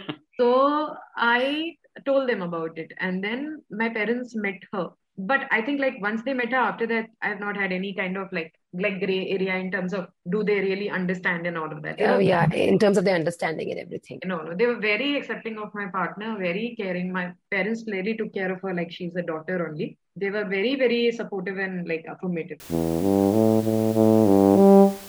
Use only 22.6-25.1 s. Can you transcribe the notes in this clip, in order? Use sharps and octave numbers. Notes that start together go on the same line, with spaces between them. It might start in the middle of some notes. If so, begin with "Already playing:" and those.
E2
G2
A2
A2
A2
G2
G3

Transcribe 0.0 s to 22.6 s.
So I told them about it, and then my parents met her But I think like once they met her, after that, I've not had any kind of like like gray area in terms of do they really understand and all of that. You oh know, yeah in terms of their understanding and everything no, no, they were very accepting of my partner, very caring. My parents clearly took care of her like she's a daughter only. They were very, very supportive and like affirmative.